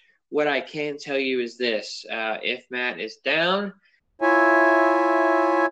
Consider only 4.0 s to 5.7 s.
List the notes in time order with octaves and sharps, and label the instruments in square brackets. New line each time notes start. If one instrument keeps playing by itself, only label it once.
[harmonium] E4 F4 C#5 E5 G#5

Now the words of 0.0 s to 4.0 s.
what I can tell you is this uh, if Matt is down,